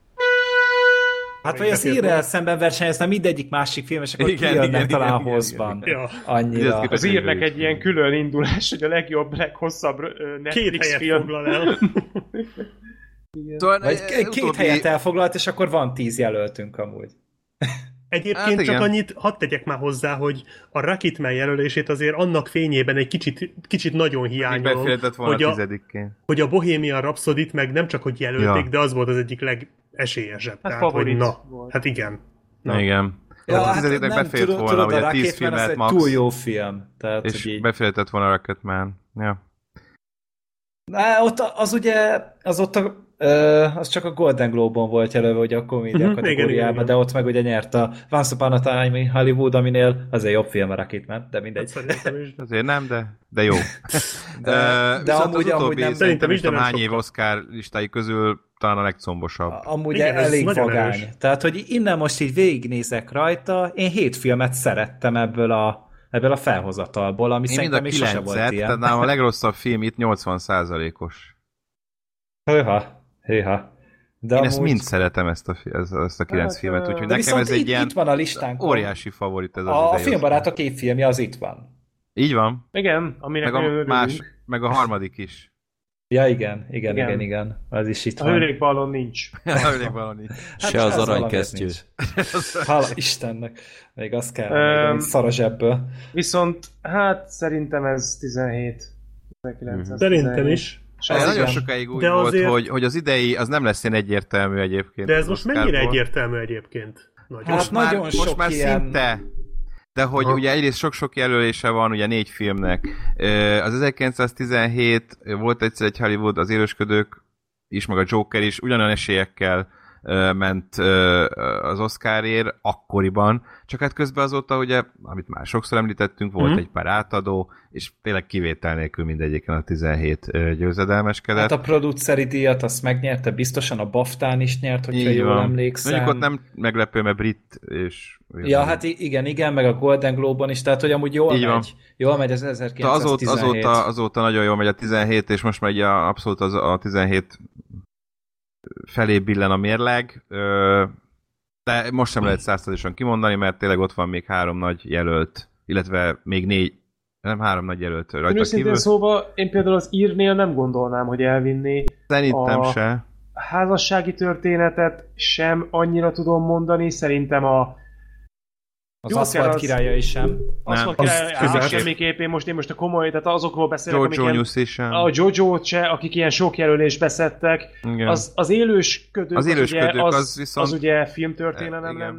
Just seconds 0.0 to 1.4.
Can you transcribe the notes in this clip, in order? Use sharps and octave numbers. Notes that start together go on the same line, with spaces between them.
B4